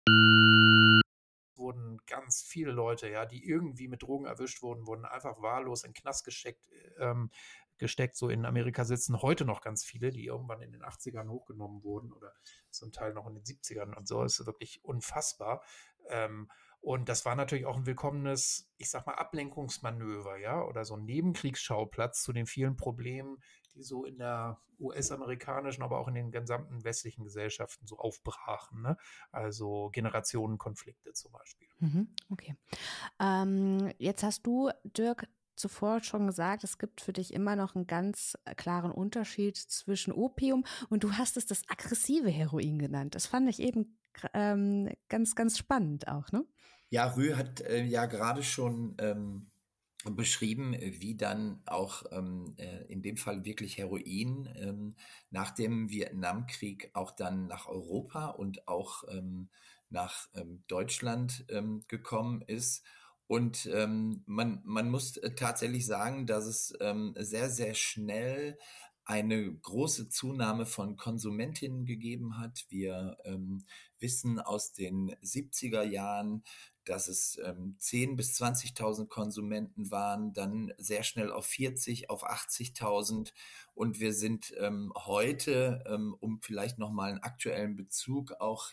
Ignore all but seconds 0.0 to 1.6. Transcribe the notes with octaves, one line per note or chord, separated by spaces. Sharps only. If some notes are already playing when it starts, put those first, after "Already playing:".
A2 F6 F#6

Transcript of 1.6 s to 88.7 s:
wurden ganz viele Leute, ja, die irgendwie mit Drogen erwischt wurden, wurden einfach wahllos in Knast gesteckt. Ähm, gesteckt. So in Amerika sitzen heute noch ganz viele, die irgendwann in den 80ern hochgenommen wurden oder zum Teil noch in den 70ern und so. Das ist wirklich unfassbar. Ähm, und das war natürlich auch ein willkommenes, ich sag mal, Ablenkungsmanöver, ja, oder so ein Nebenkriegsschauplatz zu den vielen Problemen, die so in der US-amerikanischen, aber auch in den gesamten westlichen Gesellschaften so aufbrachen. Ne? Also Generationenkonflikte zum Beispiel. Mhm, okay. Ähm, jetzt hast du, Dirk, zuvor schon gesagt, es gibt für dich immer noch einen ganz äh, klaren Unterschied zwischen Opium und du hast es das aggressive Heroin genannt. Das fand ich eben ähm, ganz, ganz spannend auch, ne? Ja, Rü hat äh, ja gerade schon ähm, beschrieben, wie dann auch ähm, äh, in dem Fall wirklich Heroin ähm, nach dem Vietnamkrieg auch dann nach Europa und auch ähm, nach ähm, Deutschland ähm, gekommen ist. Und ähm, man, man muss tatsächlich sagen, dass es ähm, sehr, sehr schnell eine große Zunahme von Konsumentinnen gegeben hat. Wir ähm, wissen aus den 70er Jahren, dass es ähm, 10 bis 20.000 Konsumenten waren, dann sehr schnell auf 40, auf 80.000 und wir sind ähm, heute, ähm, um vielleicht nochmal einen aktuellen Bezug auch